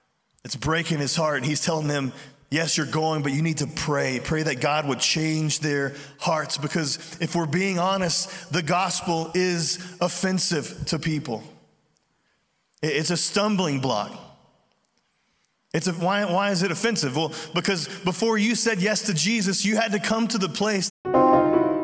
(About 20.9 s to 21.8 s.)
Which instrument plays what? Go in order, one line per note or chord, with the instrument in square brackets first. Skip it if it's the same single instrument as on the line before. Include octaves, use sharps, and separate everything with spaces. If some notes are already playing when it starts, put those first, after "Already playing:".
[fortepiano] F#4
[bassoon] C4 [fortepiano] D#4 F4
[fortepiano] D#4 F4
E4 F#4